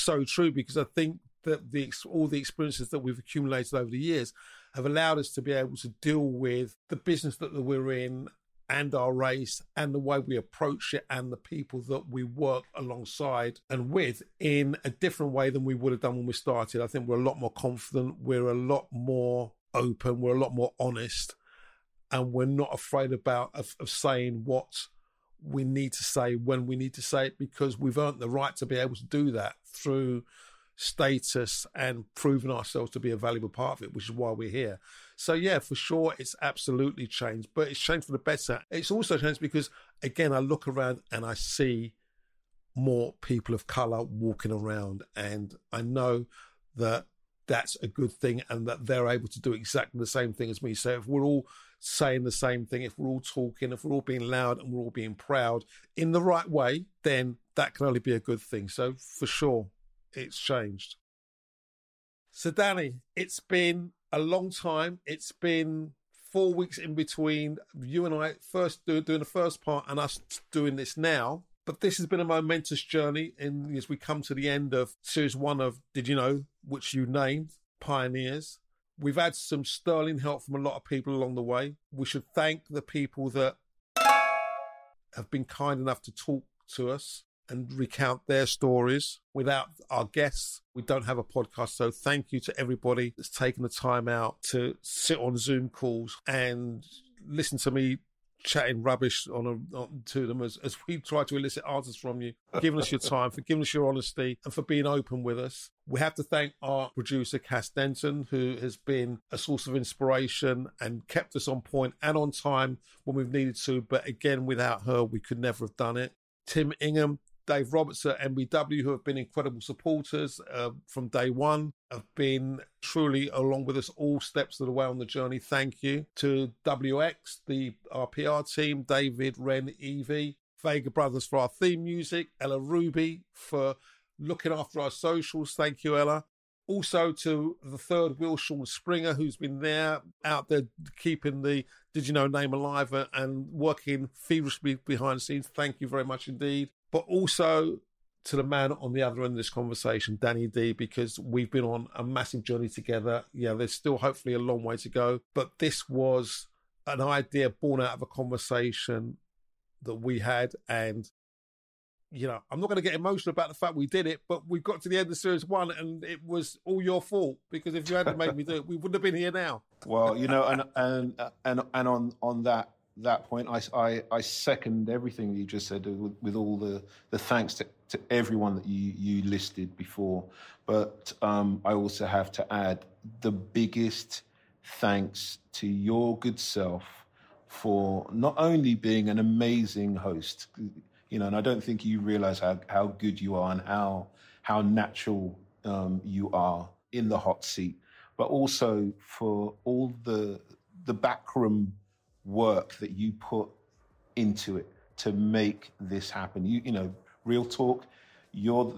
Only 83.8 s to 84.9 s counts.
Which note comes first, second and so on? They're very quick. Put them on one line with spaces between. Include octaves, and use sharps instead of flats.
E5 F5 G#5 C#5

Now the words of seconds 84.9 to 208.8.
have been kind enough to talk to us and recount their stories. Without our guests, we don't have a podcast. So thank you to everybody that's taken the time out to sit on Zoom calls and listen to me chatting rubbish on, a, on to them as, as we try to elicit answers from you, giving us your time, for giving us your honesty, and for being open with us. We have to thank our producer, Cass Denton, who has been a source of inspiration and kept us on point and on time when we've needed to. But again, without her, we could never have done it. Tim Ingham, Dave Roberts at MBW, who have been incredible supporters uh, from day one, have been truly along with us all steps of the way on the journey. Thank you to WX, the our PR team, David, Ren, Evie, Vega Brothers for our theme music, Ella Ruby for looking after our socials. Thank you, Ella. Also to the third wheel, Sean Springer, who's been there out there keeping the Did You Know name alive and working feverishly behind the scenes. Thank you very much indeed but also to the man on the other end of this conversation, Danny D, because we've been on a massive journey together. Yeah, there's still hopefully a long way to go, but this was an idea born out of a conversation that we had. And, you know, I'm not going to get emotional about the fact we did it, but we got to the end of series one and it was all your fault because if you hadn't made me do it, we wouldn't have been here now. Well, you know, and, and, and, and on, on that, that point, I, I, I, second everything you just said with, with, all the, the thanks to, to everyone that you, you listed before. But um, I also have to add the biggest thanks to your good self for not only being an amazing host, you know, and I don't think you realize how, how good you are and how, how natural um, you are in the hot seat, but also for all the, the backroom work that you put into it to make this happen. You, you know, real talk. You're